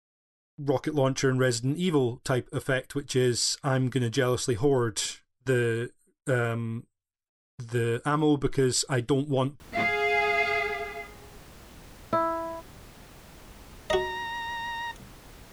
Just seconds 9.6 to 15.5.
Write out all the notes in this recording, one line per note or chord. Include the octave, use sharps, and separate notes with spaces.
G#4 F5
E4
F#4 D#5 A#5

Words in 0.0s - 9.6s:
rocket launcher and Resident Evil type effect, which is I'm going to jealously hoard the um, the ammo because I don't want